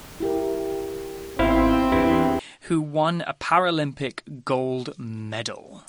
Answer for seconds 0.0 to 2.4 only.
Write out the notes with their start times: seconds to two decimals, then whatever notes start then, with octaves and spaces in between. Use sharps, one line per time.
0.20 E4 G4 A#4
1.39 G#1 B3 C4 E4 C5 F5
1.92 E2 D4 E4 G4 B4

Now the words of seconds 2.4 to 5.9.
who won a Paralympic gold medal.